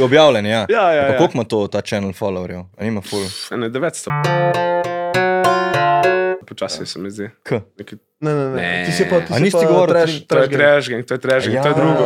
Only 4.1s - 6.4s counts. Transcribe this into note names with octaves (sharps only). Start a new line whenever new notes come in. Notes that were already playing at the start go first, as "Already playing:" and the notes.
Already playing: D3
F3
F3
F3
F#3
F4
D3
F#3